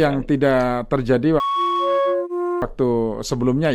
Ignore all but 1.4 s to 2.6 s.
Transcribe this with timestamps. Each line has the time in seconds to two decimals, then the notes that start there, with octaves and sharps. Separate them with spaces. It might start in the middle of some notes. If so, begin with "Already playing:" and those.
Already playing: C#6
1.56 F4
1.80 C#5
2.05 F4
2.29 F4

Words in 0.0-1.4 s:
yang ya. tidak terjadi